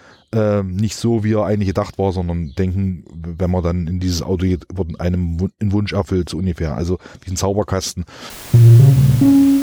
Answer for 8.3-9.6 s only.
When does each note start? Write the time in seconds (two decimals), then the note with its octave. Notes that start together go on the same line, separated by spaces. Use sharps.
8.54 A#2
8.79 C#3
8.96 D#1
9.21 C#4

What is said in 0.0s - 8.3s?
äh, nicht so, wie er eigentlich gedacht war, sondern denken, wenn man dann in dieses Auto geht, wird einem ein Wunsch erfüllt, so ungefähr. Also diesen Zauberkasten,